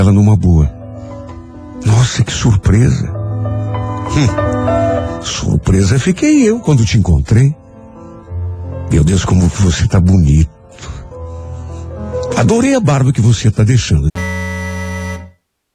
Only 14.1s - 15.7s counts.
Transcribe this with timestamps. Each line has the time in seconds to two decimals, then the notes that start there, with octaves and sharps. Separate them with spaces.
14.15 F2 F#3 B6